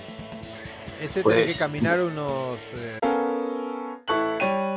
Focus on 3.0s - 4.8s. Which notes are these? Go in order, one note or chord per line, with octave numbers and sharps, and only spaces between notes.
B3 C#4 A4 A#4 F5
A1 E4 A4 C#6 F#6 F#7
G3 C#5 G5 D#7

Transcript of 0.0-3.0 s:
Ese Pues- tiene que caminar unos